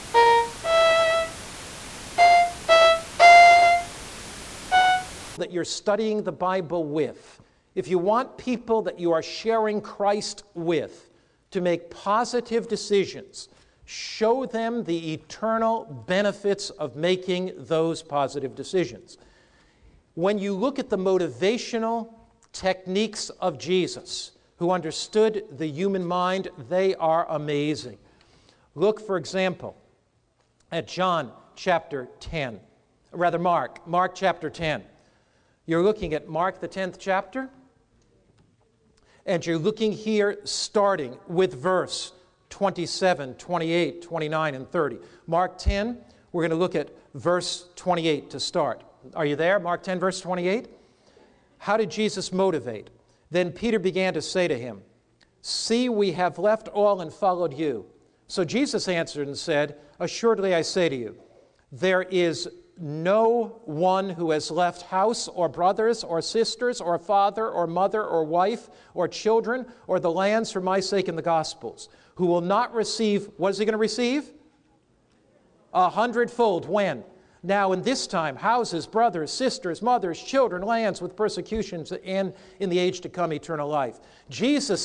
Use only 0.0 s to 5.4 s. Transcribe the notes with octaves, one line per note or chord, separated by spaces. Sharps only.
A#4
E5
F5
E5
F5
F#5